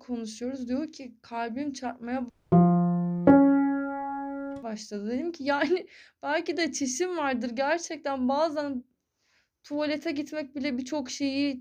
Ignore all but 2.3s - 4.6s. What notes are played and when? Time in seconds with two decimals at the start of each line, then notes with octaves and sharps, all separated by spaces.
2.52 F3
3.27 C#4